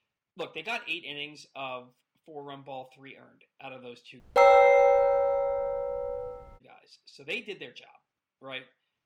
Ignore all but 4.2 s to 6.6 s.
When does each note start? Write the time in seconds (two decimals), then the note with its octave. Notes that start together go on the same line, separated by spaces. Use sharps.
4.36 B4 C#5 G5 A#5 E6 C7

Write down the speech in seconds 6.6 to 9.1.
guys, so they did their job, right?